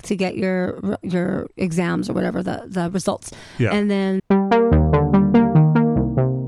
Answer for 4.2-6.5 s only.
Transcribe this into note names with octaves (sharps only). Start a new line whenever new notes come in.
G3
A#3
D#2
D3
G3
A#3
D#3
A#3
C2
C3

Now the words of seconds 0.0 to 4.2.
to get your your exams or whatever the the results. Yeah. And then